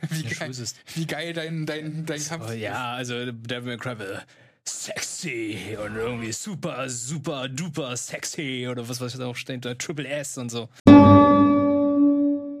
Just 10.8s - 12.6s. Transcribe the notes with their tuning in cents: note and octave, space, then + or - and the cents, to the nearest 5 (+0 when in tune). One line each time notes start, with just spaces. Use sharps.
D4 -40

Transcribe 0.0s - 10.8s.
Wie, Ein geil, wie geil dein, dein, dein Kampf Oh, ja, also Devil May Cry sexy und irgendwie super, super, duper sexy oder was weiß ich da auch steht, da Triple S und so.